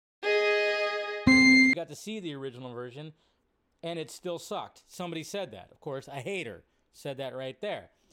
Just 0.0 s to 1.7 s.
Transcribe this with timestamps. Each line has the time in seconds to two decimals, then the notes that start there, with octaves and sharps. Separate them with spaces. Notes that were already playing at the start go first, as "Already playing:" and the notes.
0.23 G#4 D#5
1.27 C4 C7